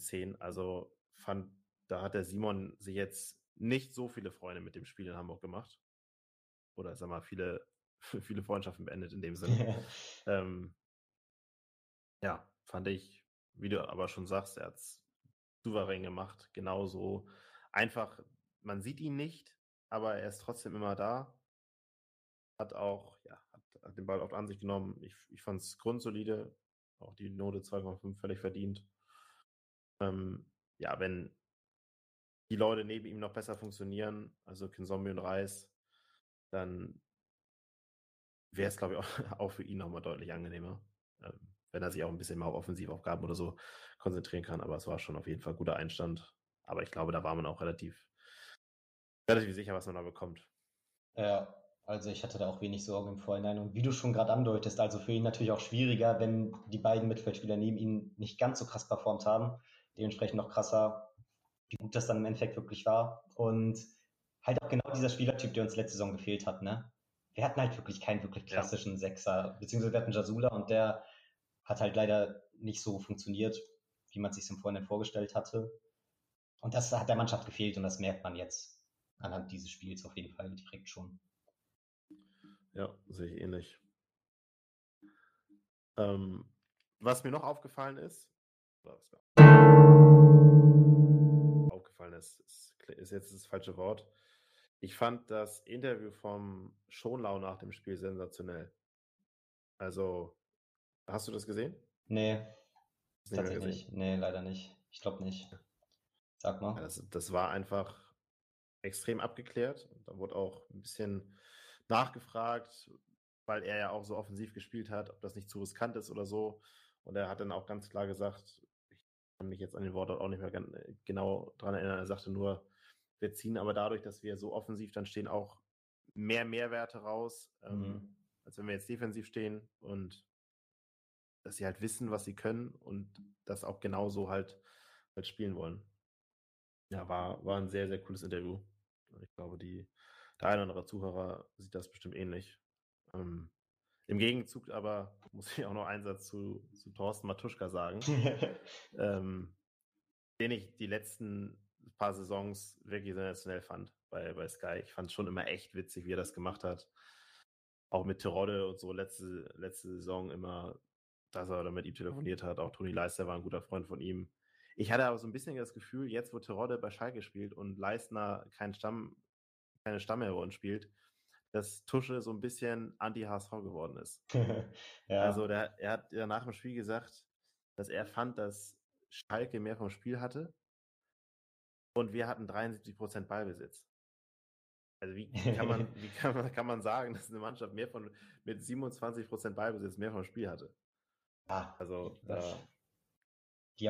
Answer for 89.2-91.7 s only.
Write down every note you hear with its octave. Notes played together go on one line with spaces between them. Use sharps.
D3 D#3 G#3 A3 C#4 A4